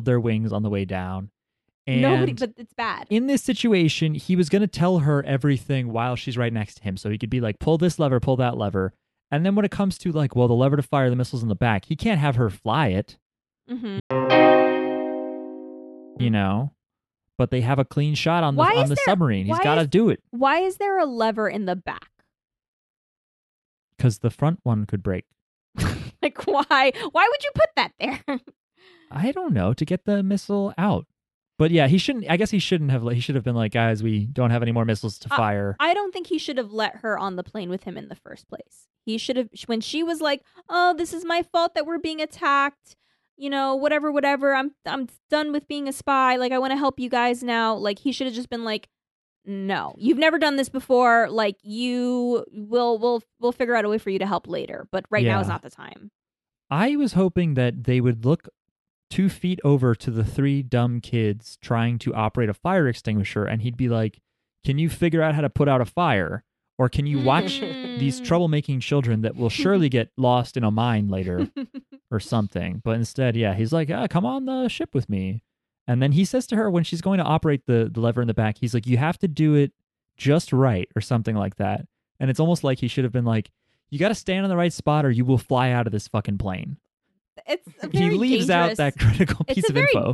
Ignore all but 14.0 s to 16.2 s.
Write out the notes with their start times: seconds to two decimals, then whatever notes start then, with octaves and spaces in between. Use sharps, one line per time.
14.10 C3
14.30 C4 D#4 F#4 C5 D#5 G5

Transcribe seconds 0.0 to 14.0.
their wings on the way down. And nobody but it's bad. in this situation, he was going to tell her everything while she's right next to him. So he could be like, pull this lever, pull that lever. And then when it comes to like, well, the lever to fire the missiles in the back, he can't have her fly it, Mhm.